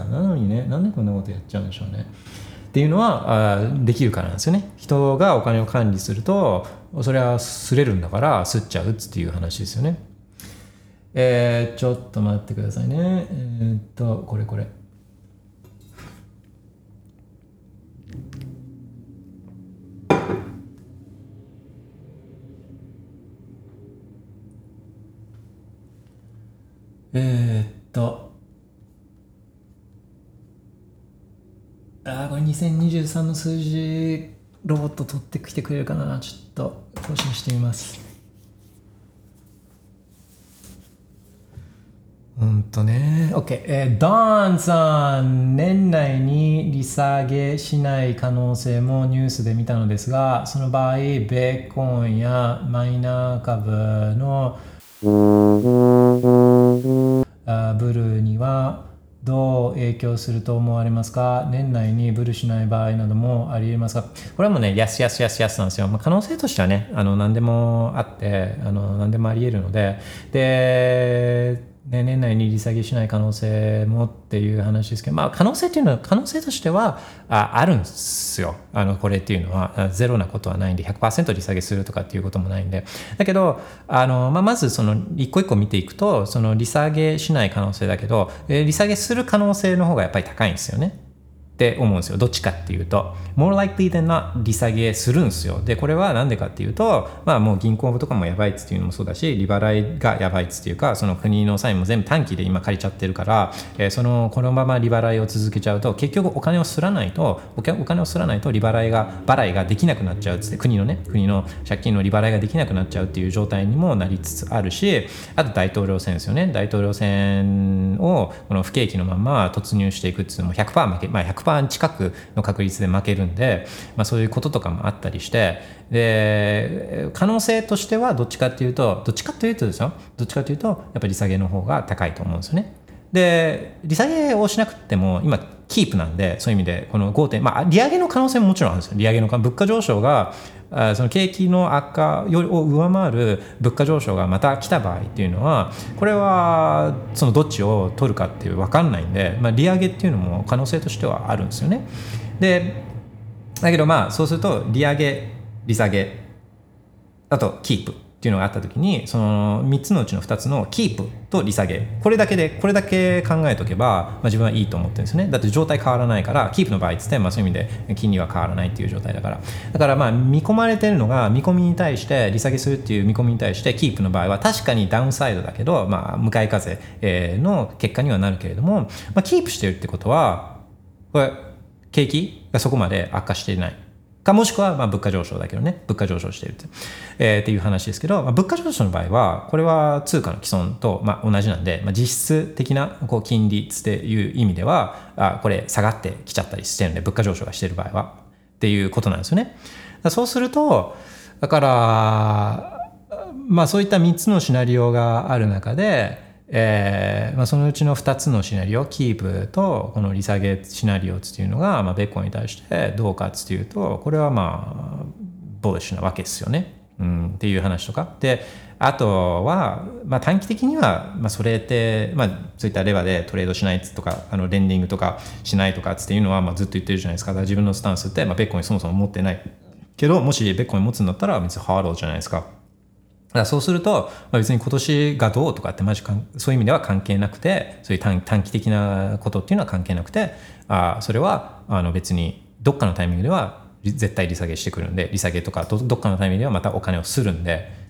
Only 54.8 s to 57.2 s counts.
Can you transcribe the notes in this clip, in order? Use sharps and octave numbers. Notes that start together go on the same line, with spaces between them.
G#2
B2
B2
C3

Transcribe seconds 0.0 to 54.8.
なのにねなんでこんなことやっちゃうんでしょうね。っていうのはあできるからなんですよね。人がお金を管理するとそれはすれるんだからすっちゃうっていう話ですよね。えー、ちょっと待ってくださいね。えー、っとこれこれ。えー、っと。ああこれ2023の数字 ロボット取ってきてくれるかな。ちょっと更新してみます。うんとね。OK えー、ダンさん年内に利下げしない可能性もニュースで見たのですがその場合ベーコンやマイナー株の